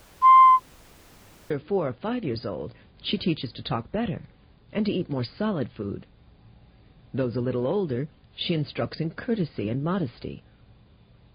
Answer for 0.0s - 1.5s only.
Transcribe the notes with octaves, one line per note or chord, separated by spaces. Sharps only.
C6